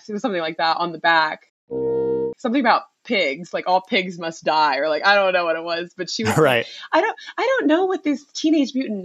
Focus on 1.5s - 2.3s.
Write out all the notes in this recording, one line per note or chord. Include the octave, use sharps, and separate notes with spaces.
C2 A#4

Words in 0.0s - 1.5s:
something like that on the back.